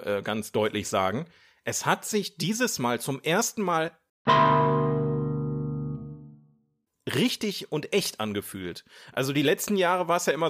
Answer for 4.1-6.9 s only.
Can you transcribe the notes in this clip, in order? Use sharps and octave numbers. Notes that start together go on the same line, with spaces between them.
D2 B2 A#4 E5 B5 C6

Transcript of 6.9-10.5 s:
richtig und echt angefühlt. Also die letzten Jahre war es ja immer